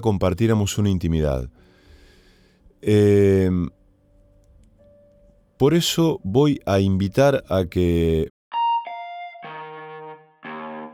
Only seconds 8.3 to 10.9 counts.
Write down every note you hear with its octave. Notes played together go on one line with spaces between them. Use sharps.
A#5
F5
D#3
D#2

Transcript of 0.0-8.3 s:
compartiéramos una intimidad. Em, por eso voy a invitar a que